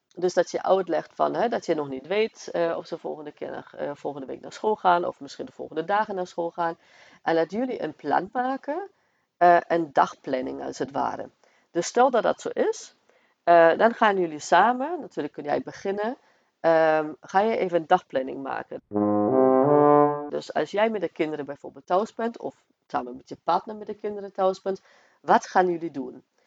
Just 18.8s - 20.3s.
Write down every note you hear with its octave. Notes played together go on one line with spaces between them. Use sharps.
G#2
C3
D3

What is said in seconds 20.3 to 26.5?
Dus als jij met de kinderen bijvoorbeeld thuis bent of samen met je partner met de kinderen thuis bent, wat gaan jullie doen?